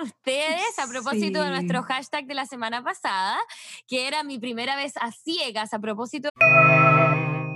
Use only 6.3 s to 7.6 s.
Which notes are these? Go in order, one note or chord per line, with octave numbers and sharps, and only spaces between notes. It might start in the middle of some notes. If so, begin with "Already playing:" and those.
C3 D#3 E5 D#7